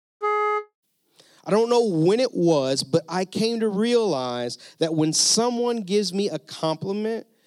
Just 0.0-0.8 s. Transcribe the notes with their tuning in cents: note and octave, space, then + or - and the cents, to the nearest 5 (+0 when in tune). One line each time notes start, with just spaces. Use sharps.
G#4 +20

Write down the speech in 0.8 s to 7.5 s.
I don't know when it was, but I came to realize that when someone gives me a compliment,